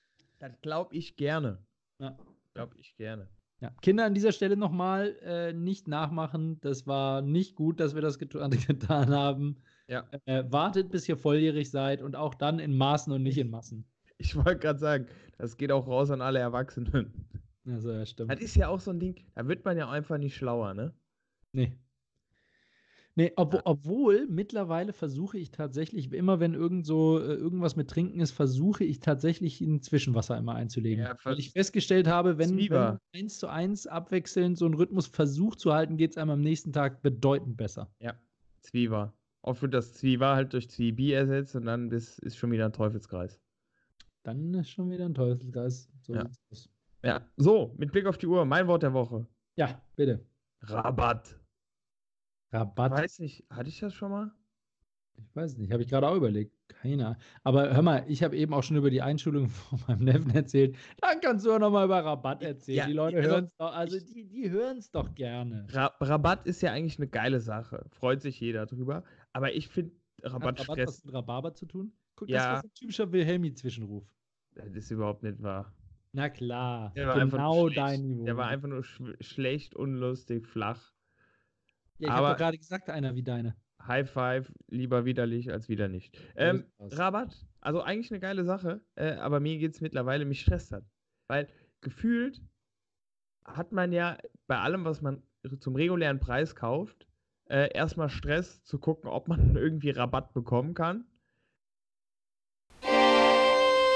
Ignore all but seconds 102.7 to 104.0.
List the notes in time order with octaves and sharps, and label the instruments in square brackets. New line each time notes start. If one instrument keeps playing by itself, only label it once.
[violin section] A#3 D4 G4 [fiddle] C5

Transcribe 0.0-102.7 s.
Das glaube ich gerne. Ja. Glaube ich gerne. Ja. Kinder an dieser Stelle nochmal äh, nicht nachmachen. Das war nicht gut, dass wir das get getan haben. Ja. Äh, wartet, bis ihr volljährig seid und auch dann in Maßen und nicht in Massen. Ich wollte gerade sagen, das geht auch raus an alle Erwachsenen. Also, ja, stimmt. Das ist ja auch so ein Ding, da wird man ja einfach nicht schlauer, ne? Nee. Nee, ob, obwohl mittlerweile versuche ich tatsächlich, immer wenn irgend so, äh, irgendwas mit Trinken ist, versuche ich tatsächlich ein Zwischenwasser immer einzulegen. Ja, weil ich festgestellt habe, wenn, wenn eins zu eins abwechselnd so einen Rhythmus versucht zu halten, geht es einem am nächsten Tag bedeutend besser. Ja, Zwieber. Oft wird das Zwieber halt durch Zwiebi ersetzt und dann ist, ist schon wieder ein Teufelskreis. Dann ist schon wieder ein Teufelskreis. So ja. ja, so, mit Blick auf die Uhr, mein Wort der Woche. Ja, bitte. Rabatt. Rabatt. Ich weiß nicht, hatte ich das schon mal? Ich weiß nicht, habe ich gerade auch überlegt. Keiner. Aber hör mal, ich habe eben auch schon über die Einschulung von meinem Neffen erzählt. Dann kannst du auch noch mal über Rabatt erzählen. Ja, die Leute also, hören es doch, also die, die hören es doch gerne. Ra Rabatt ist ja eigentlich eine geile Sache. Freut sich jeder drüber. Aber ich finde Rabatt Hat Rabatt was mit Rhabarber zu tun? Guck, ja. das ist ein typischer Wilhelmi-Zwischenruf. Das ist überhaupt nicht wahr. Na klar, der genau dein Niveau. Der war einfach nur sch schlecht, unlustig, flach. Ja, ich habe gerade gesagt, einer wie deine. High Five, lieber widerlich als wieder nicht. Ähm, Rabatt, also eigentlich eine geile Sache, äh, aber mir geht es mittlerweile, mich stresst hat. Weil gefühlt hat man ja bei allem, was man zum regulären Preis kauft, äh, erstmal Stress zu gucken, ob man irgendwie Rabatt bekommen kann.